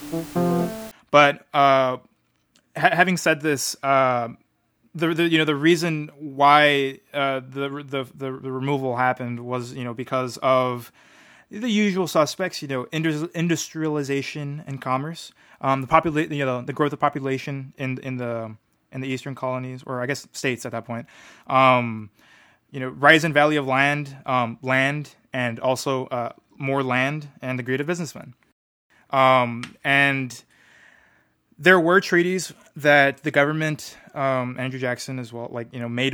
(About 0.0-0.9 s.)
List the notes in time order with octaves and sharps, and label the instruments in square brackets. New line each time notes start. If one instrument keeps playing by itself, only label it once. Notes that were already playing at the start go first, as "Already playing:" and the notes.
Already playing: [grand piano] D3 D4
[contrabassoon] E3
[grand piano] C3 C4 [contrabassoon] F3
[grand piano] B3
A3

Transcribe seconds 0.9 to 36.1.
but uh, ha- having said this, uh, the, the you know the reason why uh, the, the the the removal happened was you know because of the usual suspects, you know, indus- industrialization and commerce, um, the popula- you know, the growth of population in in the in the eastern colonies, or I guess states at that point, um, you know, rise in value of land, um, land, and also uh, more land, and the greed of businessmen, um, and there were treaties that the government, um, Andrew Jackson as well, like you know, made